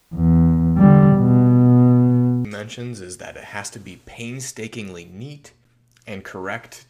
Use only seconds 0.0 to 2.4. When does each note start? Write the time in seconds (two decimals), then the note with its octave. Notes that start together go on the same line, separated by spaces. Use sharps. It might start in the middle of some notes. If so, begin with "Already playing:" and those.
0.14 E2
0.77 D3 G3
1.17 B2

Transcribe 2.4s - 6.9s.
mentions is that it has to be painstakingly neat and correct